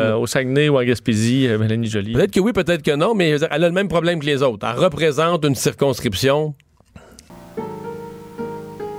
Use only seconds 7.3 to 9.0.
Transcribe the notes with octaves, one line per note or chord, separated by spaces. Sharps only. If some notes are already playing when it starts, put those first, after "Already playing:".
Already playing: C2 A#2 F3
G#2 D#3 F#3 A4
A#4
G#2 D#3 F#3 A#4
G#4